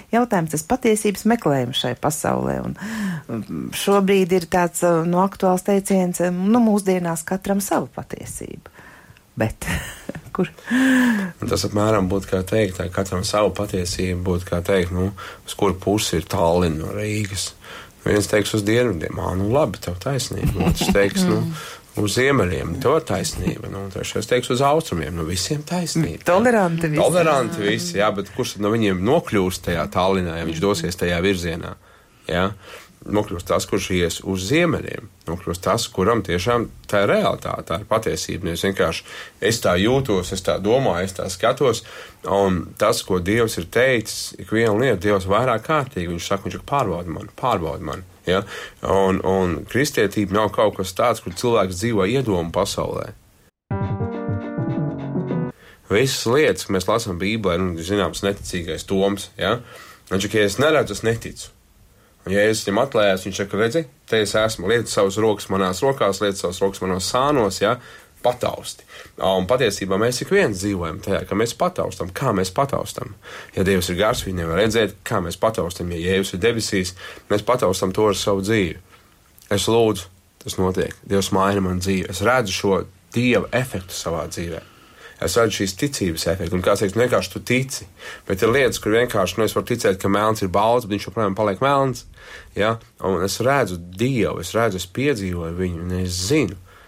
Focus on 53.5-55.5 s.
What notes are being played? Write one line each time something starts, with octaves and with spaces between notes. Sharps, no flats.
F#2 G3
F#2
G2 G3
F#2 A#3
D4
G2 A#3
D4
A#2 E3
B2
F#2
D3
F#1
F#1
E3 F#3
E3 B3